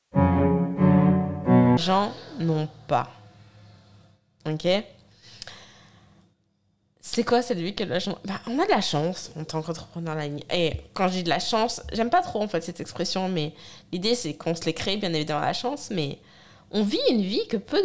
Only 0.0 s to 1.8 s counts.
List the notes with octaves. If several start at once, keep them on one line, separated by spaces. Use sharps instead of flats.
F2 C#3 F#3
F#2 D3 F#3
B2 F#3